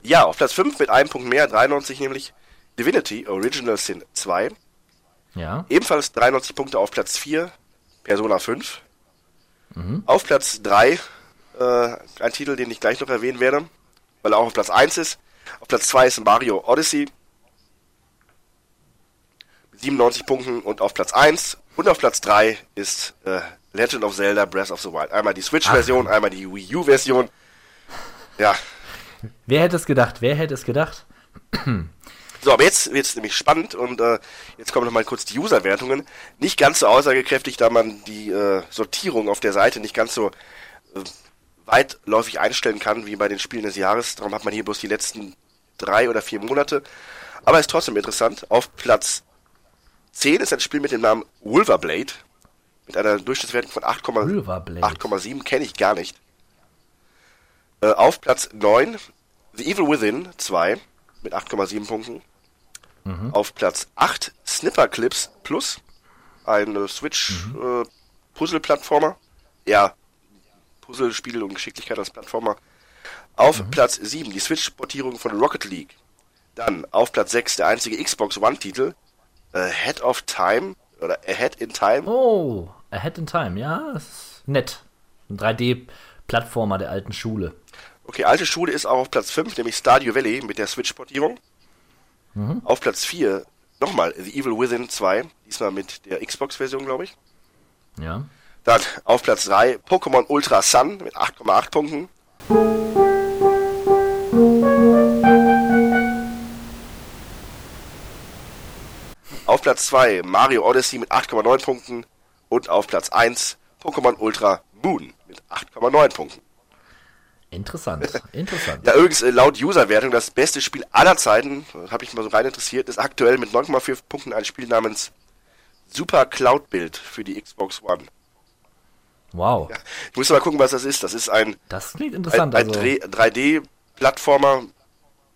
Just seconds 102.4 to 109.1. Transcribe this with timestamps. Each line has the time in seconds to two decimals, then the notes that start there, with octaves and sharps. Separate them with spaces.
102.50 A3 G#4
102.96 G4
103.41 G4
103.87 G4
104.33 A#3
104.62 C#5
104.78 A#3
104.93 D5
105.24 A#3 G5
105.46 G5
105.69 A#3 F#5
105.92 F#5